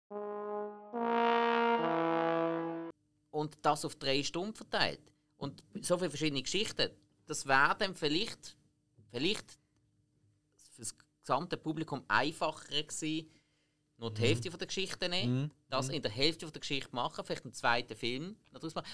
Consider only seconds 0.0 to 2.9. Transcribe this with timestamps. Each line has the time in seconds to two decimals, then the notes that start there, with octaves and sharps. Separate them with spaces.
0.11 G#3
0.94 A#3
1.79 E3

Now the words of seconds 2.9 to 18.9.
und das auf drei Stunden verteilt. Und so viele verschiedene Geschichten. Das wäre dann vielleicht, vielleicht für das gesamte Publikum einfacher gewesen, nur die Hälfte von der Geschichte nehmen, das in der Hälfte von der Geschichte machen, vielleicht einen zweiten Film daraus machen.